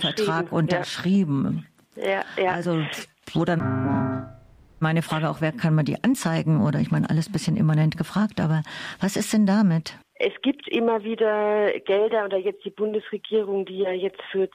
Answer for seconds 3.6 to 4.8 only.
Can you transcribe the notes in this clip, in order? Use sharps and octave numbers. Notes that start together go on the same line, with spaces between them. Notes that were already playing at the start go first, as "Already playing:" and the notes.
Already playing: G#2 C3
C#3
G#2 C3